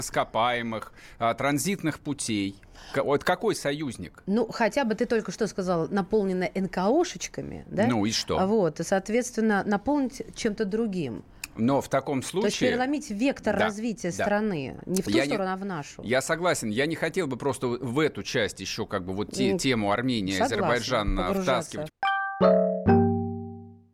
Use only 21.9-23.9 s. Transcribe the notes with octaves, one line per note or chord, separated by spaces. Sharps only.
G5 D6 G6
F#3 A4 C#5 D#5 E5
G2 F3 A#3 G4 G5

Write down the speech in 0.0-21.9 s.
ископаемых, а, транзитных путей. Вот какой союзник? Ну, хотя бы ты только что сказал, наполнено НКОшечками, да? Ну и что? Вот, и, соответственно, наполнить чем-то другим. Но в таком случае... То есть переломить вектор да, развития да. страны. Не в ту я сторону, не, а в нашу. Я согласен. Я не хотел бы просто в эту часть еще как бы вот те, ну, тему Армении, Азербайджан втаскивать.